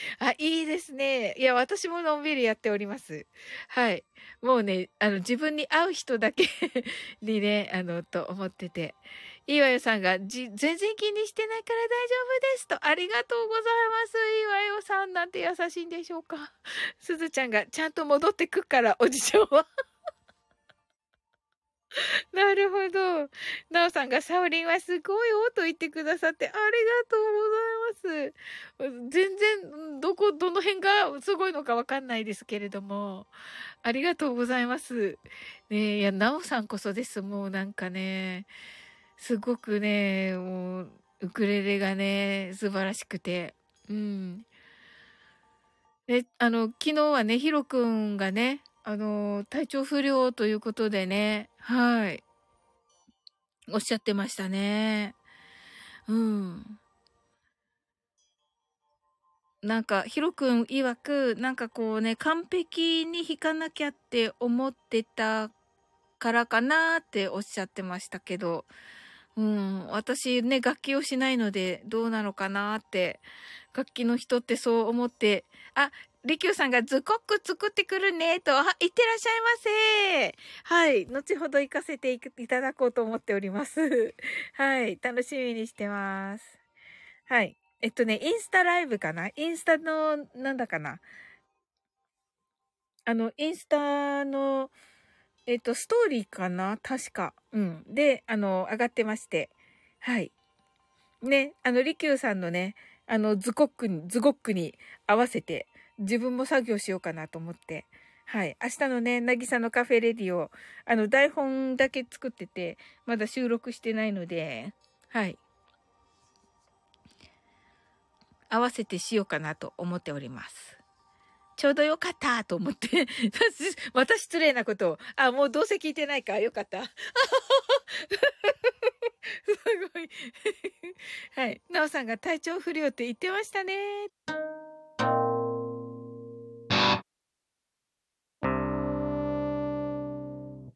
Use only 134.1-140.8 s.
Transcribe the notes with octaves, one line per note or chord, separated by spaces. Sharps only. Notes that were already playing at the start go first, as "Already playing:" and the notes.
D#4
A#2 C4 D#4
G2 B2
C2 C3 D4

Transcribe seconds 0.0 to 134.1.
あ、いいですね。いや、私ものんびりやっております。はい。もうね、あの、自分に合う人だけにね、あの、と思ってて。いいわよさんが、じ、全然気にしてないから大丈夫ですと。ありがとうございます。いいわよさんなんて優しいんでしょうか。すずちゃんが、ちゃんと戻ってくから、おじちゃんは。なるほど。なおさんがサオリンはすごいおと言ってくださってありがとうございます。全然、どこ、どの辺がすごいのかわかんないですけれども、ありがとうございます。ねえ、いや、なおさんこそです。もうなんかね、すごくね、もう、ウクレレがね、素晴らしくて、うん。で、あの、昨日はね、ヒロくんがね、あの、体調不良ということでね、はい。おっしゃってましたね。うん。なんか、ヒロ君曰く、なんかこうね、完璧に弾かなきゃって思ってたからかなっておっしゃってましたけど、うん、私ね、楽器をしないので、どうなのかなって、楽器の人ってそう思って、あ、リキューさんがズコック作ってくるね、と、あ、いってらっしゃいませ。はい。後ほど行かせていただこうと思っております。はい。楽しみにしてます。はい。えっとね、インスタライブかな？インスタの、なんだかな？あの、インスタの、えっと、ストーリーかな？確か。うん。で、あの、上がってまして。はい。ね、あの、リキューさんのね、あの、ズコックに、ズゴックに合わせて、自分も作業しようかなと思って。はい。明日のね、なぎさのカフェレディを、あの、台本だけ作ってて、まだ収録してないので、はい。合わせてしようかなと思っております。ちょうどよかったと思ってまた失礼なことを。あ、もうどうせ聞いてないか。よかった。すごいはい。なおさんが体調不良って言ってましたね。